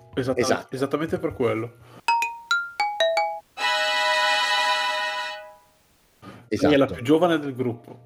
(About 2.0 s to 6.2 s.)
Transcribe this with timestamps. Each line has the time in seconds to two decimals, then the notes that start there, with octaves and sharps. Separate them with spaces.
2.08 A#5
2.22 D#7
2.51 F6
2.80 G#5
3.00 E5
3.17 G#5
3.59 D#5 G#5 B5 E6 F#6 A#6